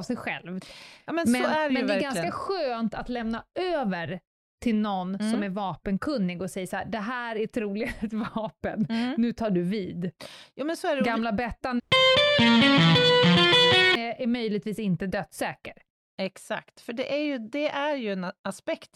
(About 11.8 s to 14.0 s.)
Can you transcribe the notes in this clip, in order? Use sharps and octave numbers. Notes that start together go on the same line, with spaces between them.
C5
D5
A#3
C#4
E3
B4
F3
F4
B4
F#4